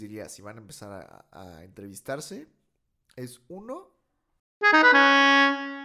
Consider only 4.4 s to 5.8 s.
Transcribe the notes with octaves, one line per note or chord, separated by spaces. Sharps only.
G#4
D#4
B4
C#4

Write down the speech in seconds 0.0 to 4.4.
diría, si van a empezar a, a entrevistarse, es uno,